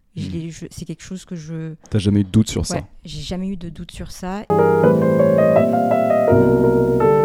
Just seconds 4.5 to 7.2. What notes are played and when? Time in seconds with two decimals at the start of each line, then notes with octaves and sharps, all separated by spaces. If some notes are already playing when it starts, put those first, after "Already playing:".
Already playing: G2 E3 G3 G#4
4.59 A#4
4.83 A2 E3 G3 C4 B4
5.02 C5
5.19 C#5
5.38 D#5
5.56 A#2 G3 C4 E5
5.73 F5
5.91 E5
6.10 D#5
6.28 C2 B2 F#3 A#3 A#4
6.64 A#4
7.00 D3 G3 A4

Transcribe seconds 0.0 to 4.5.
Je l'ai- je- C'est quelque chose que je. T'as jamais eu de doute sur ça? Ouais, j'ai jamais eu de doute sur ça.